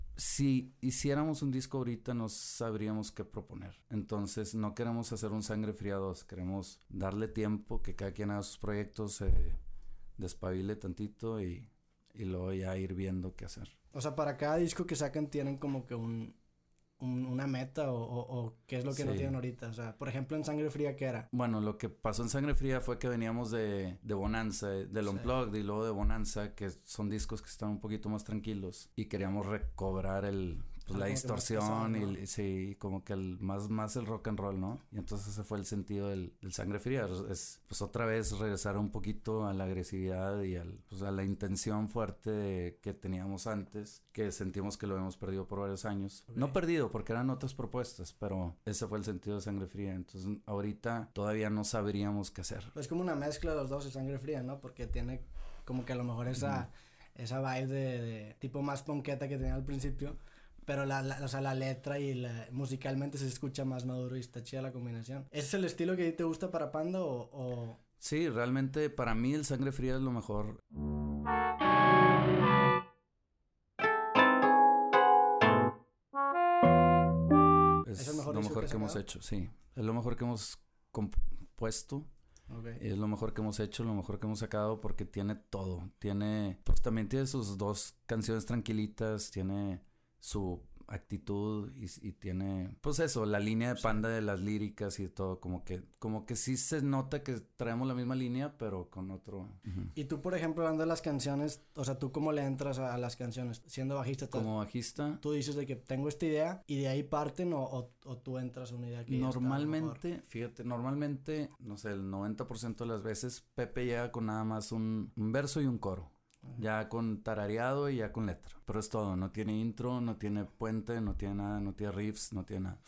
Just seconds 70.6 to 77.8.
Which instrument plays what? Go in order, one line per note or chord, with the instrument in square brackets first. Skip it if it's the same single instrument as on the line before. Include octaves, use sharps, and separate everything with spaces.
[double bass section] D2
[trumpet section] A#3 F#4 A4
[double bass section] D#2 C3 F#3 [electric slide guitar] G3 D4 D#4 [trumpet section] G#5 C#6
[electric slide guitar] C#3 G#3 [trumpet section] B4 A5 D6
[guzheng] A4 E5 G5
C4 D#4 E4 B4 A5
G#4 C#5
G#4 B4 C5 F#5
G#2 B2 A3 E4 A5 C6
[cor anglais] C#4
F4
[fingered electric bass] E2 E3 B3 [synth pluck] B4 C#5 C6
[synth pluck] D4 [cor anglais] G4